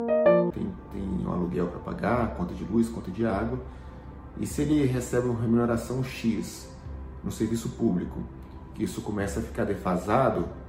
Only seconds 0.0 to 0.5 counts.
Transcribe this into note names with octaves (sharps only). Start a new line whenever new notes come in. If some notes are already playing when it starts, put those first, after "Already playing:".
Already playing: A#3
D#5
F3 D5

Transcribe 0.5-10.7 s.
tem, tem um aluguel para pagar, conta de luz, conta de água. E se ele recebe uma remuneração X no serviço público, que isso começa a ficar defasado